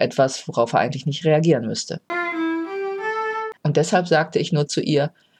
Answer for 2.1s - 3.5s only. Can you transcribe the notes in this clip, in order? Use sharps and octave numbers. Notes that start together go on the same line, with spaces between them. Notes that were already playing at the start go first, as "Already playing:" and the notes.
Already playing: F4
E4
G4
A4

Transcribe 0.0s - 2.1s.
etwas, worauf er eigentlich nicht reagieren müsste.